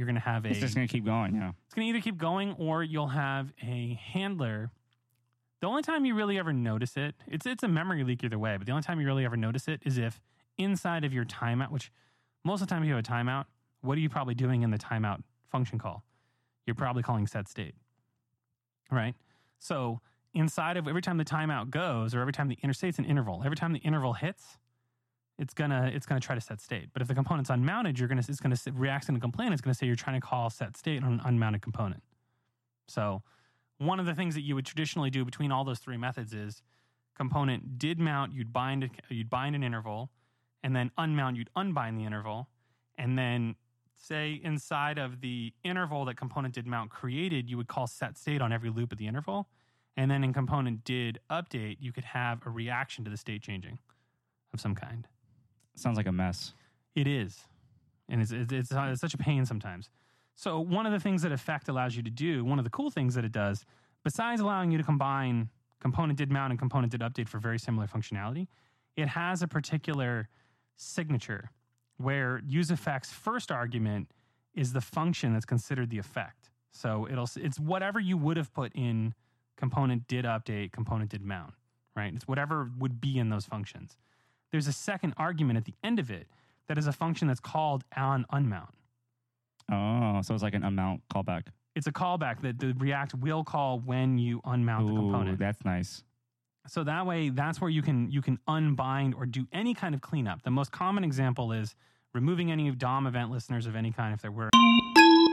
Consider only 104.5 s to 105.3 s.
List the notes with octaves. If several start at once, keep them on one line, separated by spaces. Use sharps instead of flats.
A#3 C6
E4 A5 G#6 D#7